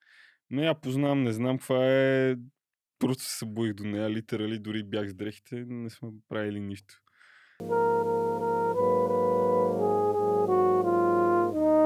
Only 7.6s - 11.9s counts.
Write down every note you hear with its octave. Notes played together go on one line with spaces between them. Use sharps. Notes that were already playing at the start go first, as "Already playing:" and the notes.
Already playing: G#2 F3 A#3
A#4
A#4
A#4
G#2 F#3 A#3 B4
B4
G#4
G#2 F#3 A#3 G#4
F#4
F4
D#2 D#4